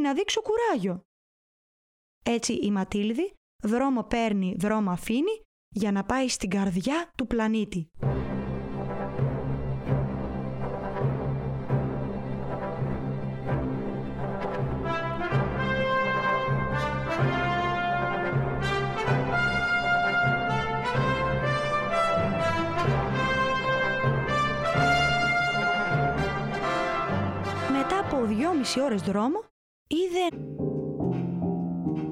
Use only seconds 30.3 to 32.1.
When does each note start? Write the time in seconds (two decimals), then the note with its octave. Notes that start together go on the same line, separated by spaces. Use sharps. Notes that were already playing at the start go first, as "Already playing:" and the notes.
Already playing: D#2 D3 G#3 C4
30.58 D#2 D3 G#3 C4
30.99 C2 C3 F3
31.42 C2 C3 F3
31.84 D#2 D#3 A#3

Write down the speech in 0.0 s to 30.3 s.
να δείξω κουράγιο». Έτσι η Ματίλδη δρόμο παίρνει, δρόμο αφήνει για να πάει στην καρδιά του πλανήτη. Ώρες δρόμο, είδε